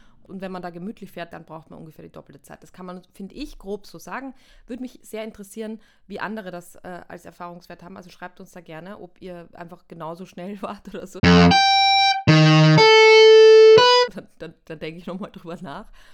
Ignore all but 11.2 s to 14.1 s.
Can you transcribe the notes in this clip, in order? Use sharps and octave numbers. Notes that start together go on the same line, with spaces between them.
F2
G5
D#3
A4
B4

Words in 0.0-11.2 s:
Und wenn man da gemütlich fährt, dann braucht man ungefähr die doppelte Zeit. Das kann man, finde ich, grob so sagen. Würde mich sehr interessieren, wie andere das äh, als Erfahrungswert haben. Also schreibt uns da gerne, ob ihr einfach genauso schnell wart oder so.